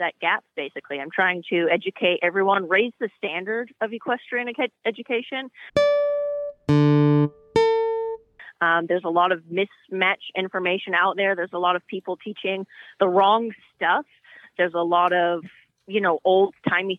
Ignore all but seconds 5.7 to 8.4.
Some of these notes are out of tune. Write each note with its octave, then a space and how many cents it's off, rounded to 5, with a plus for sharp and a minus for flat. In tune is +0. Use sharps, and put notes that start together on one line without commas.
D5 -20
D3 +5
A4 +40